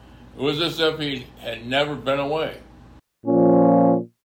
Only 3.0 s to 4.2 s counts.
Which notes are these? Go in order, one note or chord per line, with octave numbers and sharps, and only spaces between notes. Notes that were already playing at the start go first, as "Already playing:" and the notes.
A#2 F3 C#4